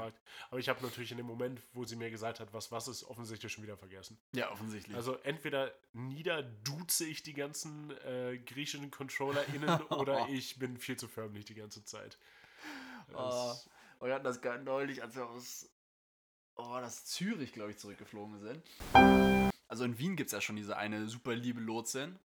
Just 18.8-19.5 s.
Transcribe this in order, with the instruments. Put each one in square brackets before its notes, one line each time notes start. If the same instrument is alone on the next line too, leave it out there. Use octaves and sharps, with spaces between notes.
[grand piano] C2 C3 G3 G5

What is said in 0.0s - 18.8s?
nachgefragt. Aber ich habe natürlich in dem Moment, wo sie mir gesagt hat, was was ist, offensichtlich schon wieder vergessen. Ja, offensichtlich. Also entweder niederduze ich die ganzen äh, griechischen ControllerInnen oder ich bin viel zu förmlich die ganze Zeit. Oh. Das- wir hatten das gerade neulich, als wir aus oh, dass Zürich, glaube ich, zurückgeflogen sind.